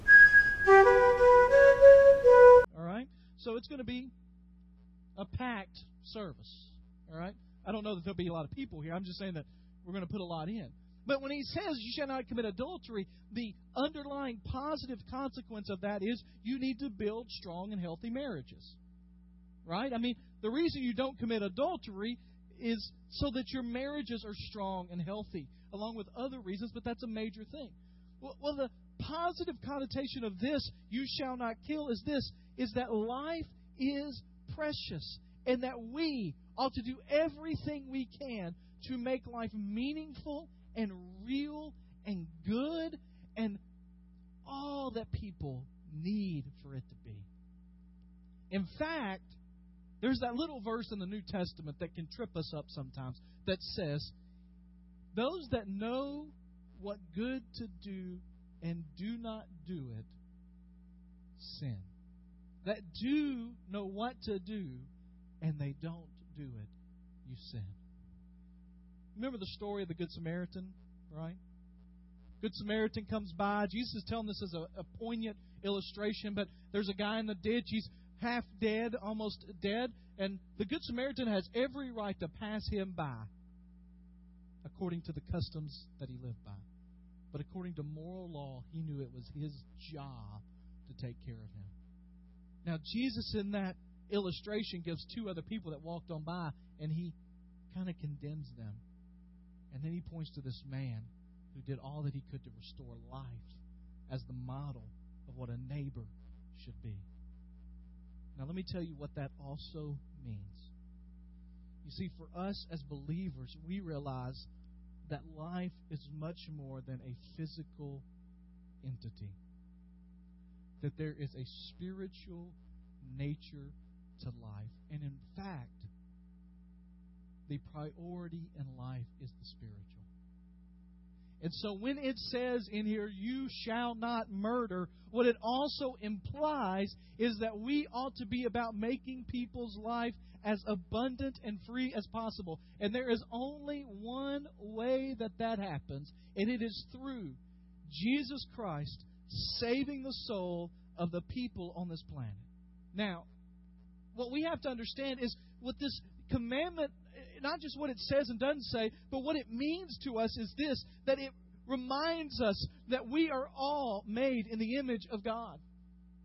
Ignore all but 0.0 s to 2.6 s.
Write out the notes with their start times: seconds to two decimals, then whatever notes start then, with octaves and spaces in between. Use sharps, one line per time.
0.07 G#6
0.66 G4
0.84 B4
1.17 B4
1.50 C#5
1.80 C#5
2.24 B4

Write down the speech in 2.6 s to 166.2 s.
All right? So it's going to be a packed service. All right? I don't know that there'll be a lot of people here. I'm just saying that we're going to put a lot in. But when he says you shall not commit adultery, the underlying positive consequence of that is you need to build strong and healthy marriages. Right? I mean, the reason you don't commit adultery is so that your marriages are strong and healthy, along with other reasons, but that's a major thing. Well, well the positive connotation of this, you shall not kill, is this, is that life is precious and that we ought to do everything we can to make life meaningful and real and good and all that people need for it to be. In fact, there's that little verse in the New Testament that can trip us up sometimes that says, Those that know what good to do and do not do it sin. That do know what to do and they don't do it, you sin. Remember the story of the Good Samaritan, right? Good Samaritan comes by. Jesus is telling this as a, a poignant illustration, but there's a guy in the ditch. He's half dead, almost dead, and the Good Samaritan has every right to pass him by according to the customs that he lived by. But according to moral law, he knew it was his job to take care of him. Now, Jesus, in that illustration, gives two other people that walked on by, and he kind of condemns them. And then he points to this man who did all that he could to restore life as the model of what a neighbor should be. Now, let me tell you what that also means. You see, for us as believers, we realize that life is much more than a physical entity, that there is a spiritual nature to life. And in fact, the priority in life is the spiritual. And so when it says in here, you shall not murder, what it also implies is that we ought to be about making people's life as abundant and free as possible. And there is only one way that that happens, and it is through Jesus Christ saving the soul of the people on this planet. Now, what we have to understand is what this commandment not just what it says and doesn't say, but what it means to us is this that it reminds us that we are all made in the image of God.